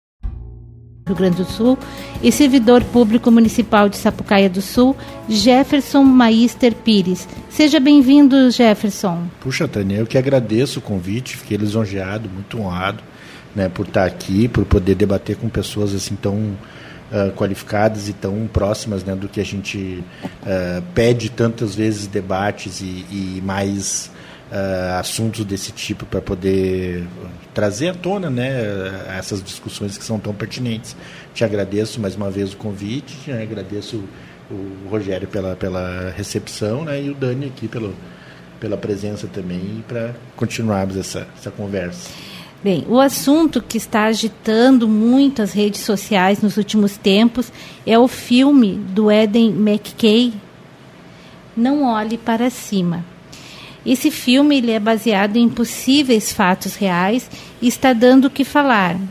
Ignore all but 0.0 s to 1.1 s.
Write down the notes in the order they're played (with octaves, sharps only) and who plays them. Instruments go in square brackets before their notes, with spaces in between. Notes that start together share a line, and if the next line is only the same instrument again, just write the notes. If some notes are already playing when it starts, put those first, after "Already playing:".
[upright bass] A#1 E2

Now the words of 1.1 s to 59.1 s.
Rio Grande do Sul e servidor público municipal de Sapucaia do Sul, Jefferson Maister Pires. Seja bem-vindo, Jefferson. Puxa, Tânia, eu que agradeço o convite, fiquei lisonjeado, muito honrado né, por estar aqui, por poder debater com pessoas assim tão uh, qualificadas e tão próximas né, do que a gente uh, pede tantas vezes debates e, e mais uh, assuntos desse tipo para poder trazer à tona né, essas discussões que são tão pertinentes. Te agradeço mais uma vez o convite, te agradeço o Rogério pela, pela recepção né, e o Dani aqui pelo, pela presença também para continuarmos essa, essa conversa. Bem, o assunto que está agitando muito as redes sociais nos últimos tempos é o filme do Eden McKay, Não Olhe Para Cima. Esse filme ele é baseado em possíveis fatos reais e está dando o que falar.